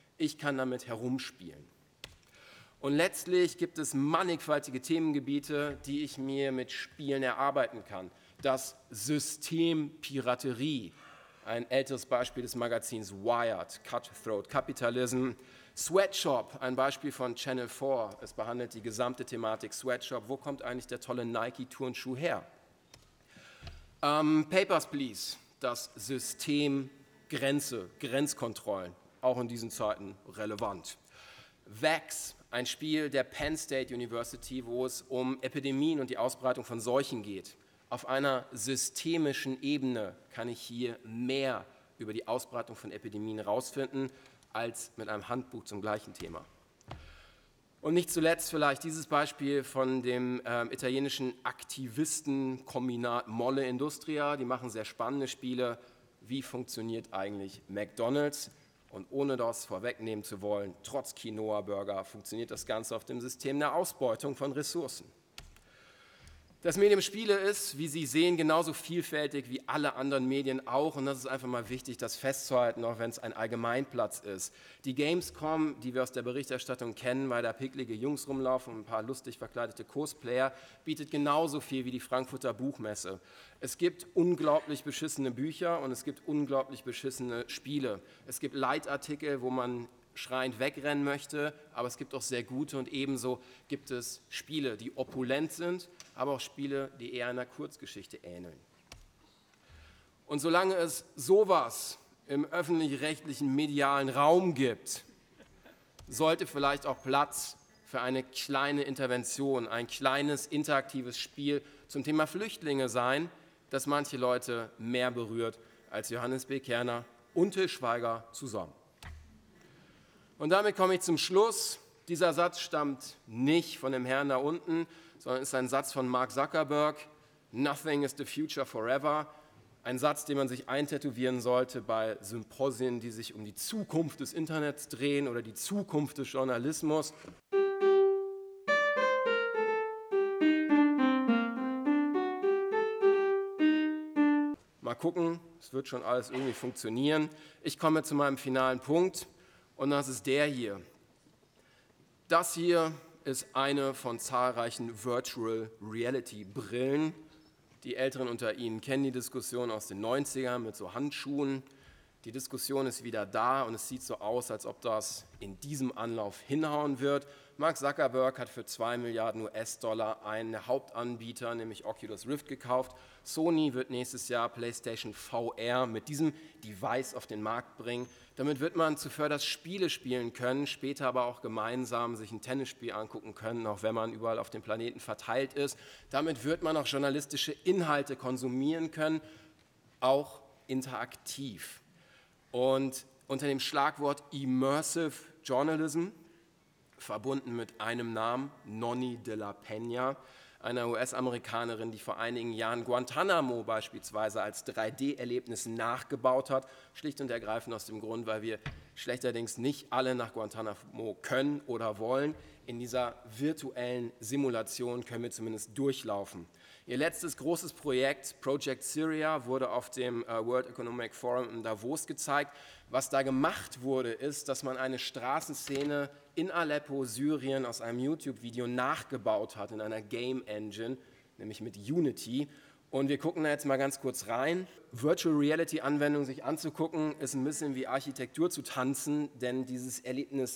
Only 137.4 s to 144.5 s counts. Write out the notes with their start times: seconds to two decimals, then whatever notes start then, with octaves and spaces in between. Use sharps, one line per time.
137.52 G4
137.81 G4
138.68 D5
138.97 C5
139.26 A#4
139.55 A4
140.12 G4
140.41 D#4
140.69 D4
140.99 C4
141.28 A#3
141.57 C4
141.86 D4
142.14 F#4
142.43 G4
142.72 A4
143.01 G4
143.59 D#4
144.16 D4